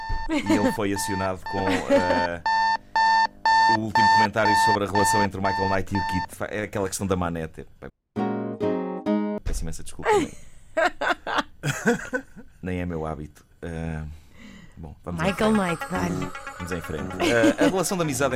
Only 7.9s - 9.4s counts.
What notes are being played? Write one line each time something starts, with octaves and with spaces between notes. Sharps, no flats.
A#2 G#3 C#4 F#4 A#4
F#3 C4 D#4 G#4
G#3 D#4 G#4